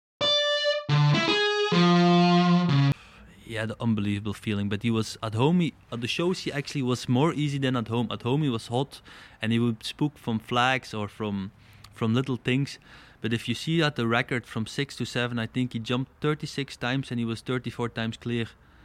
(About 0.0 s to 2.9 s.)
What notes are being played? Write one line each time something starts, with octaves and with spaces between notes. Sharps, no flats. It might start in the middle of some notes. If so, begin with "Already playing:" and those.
D5
D3
E4
G#4
F3
C#3